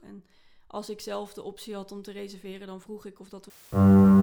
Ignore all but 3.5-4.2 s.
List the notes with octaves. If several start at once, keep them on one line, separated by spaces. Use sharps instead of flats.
G2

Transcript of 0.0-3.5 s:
En als ik zelf de optie had om te reserveren, dan vroeg ik of dat we